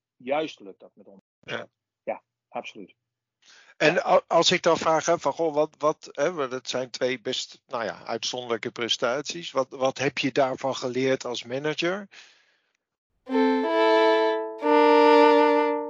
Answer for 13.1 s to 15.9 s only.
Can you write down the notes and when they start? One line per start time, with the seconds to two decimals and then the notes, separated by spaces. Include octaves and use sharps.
13.28 C4 A4
13.67 E4 A4
14.62 D4 A#4